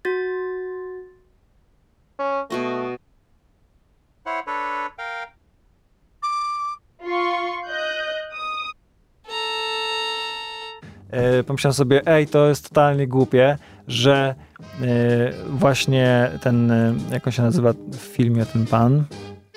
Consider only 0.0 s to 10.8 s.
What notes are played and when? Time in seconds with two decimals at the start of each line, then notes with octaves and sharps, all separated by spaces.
0.05 F#4 A6
2.19 C#4
2.50 B2 A3 F#4 D#5
4.26 E4 C5 C#5 F#5
4.47 D4 A4 B4 C#5
4.98 A#4 F5 G5
6.22 D6
7.04 F4 C6 C#6
7.66 D#5 F#6 G6
8.33 D#6
9.28 A4 A#5